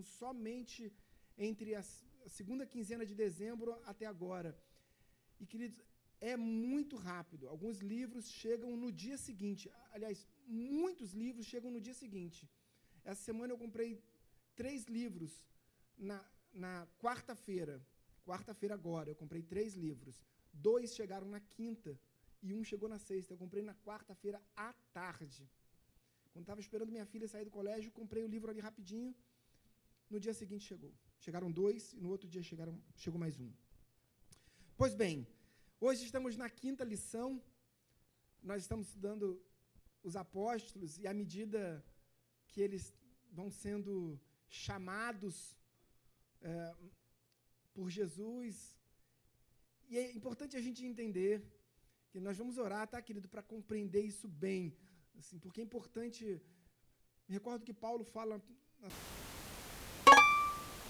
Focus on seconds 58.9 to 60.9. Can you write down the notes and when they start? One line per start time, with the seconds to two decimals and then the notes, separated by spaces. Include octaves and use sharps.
60.07 C#5
60.12 G#5
60.17 D6